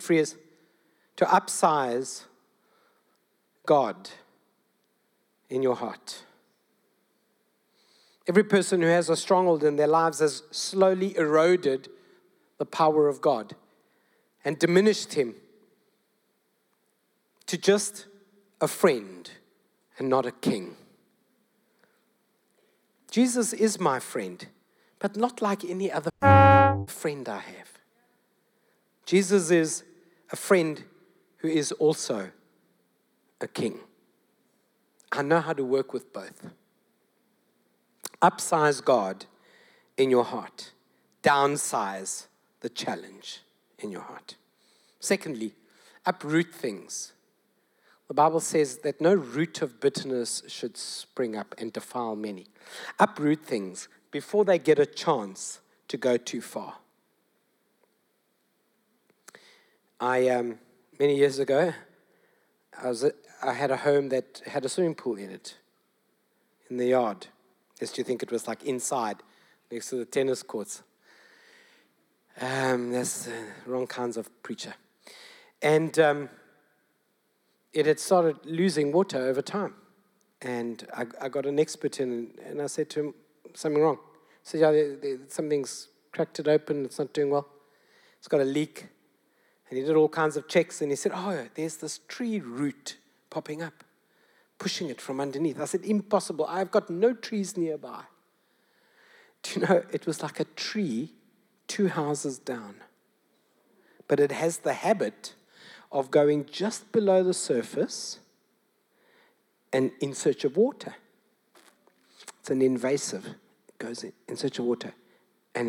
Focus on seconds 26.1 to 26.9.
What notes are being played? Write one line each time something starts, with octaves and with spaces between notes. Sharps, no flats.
G2 C#4